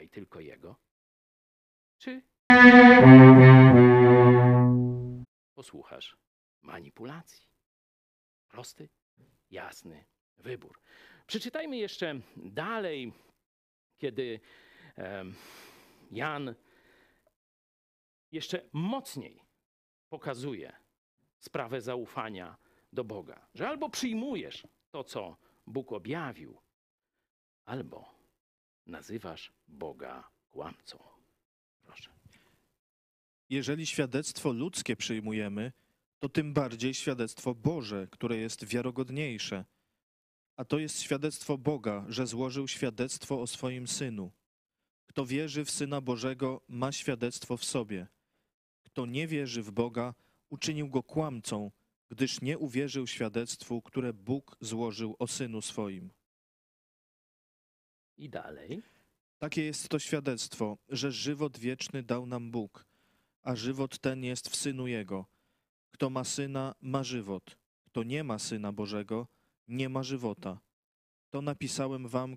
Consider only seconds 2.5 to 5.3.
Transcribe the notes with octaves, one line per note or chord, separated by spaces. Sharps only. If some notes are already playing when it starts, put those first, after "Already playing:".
Already playing: B3
C3
C3
B2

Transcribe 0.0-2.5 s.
i tylko Jego? Czy